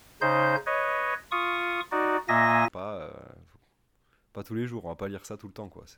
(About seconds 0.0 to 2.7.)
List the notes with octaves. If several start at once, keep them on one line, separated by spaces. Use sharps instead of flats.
C#3 D#4 C5 G6
B4 C#5 D#5
F4 C#6 D#6
D#4 F#4 D5
A#2 A#3 D#5 E5 G#5 A#6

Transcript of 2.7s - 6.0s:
Pas, euh, pas tous les jours. On va pas lire ça tout le temps, quoi.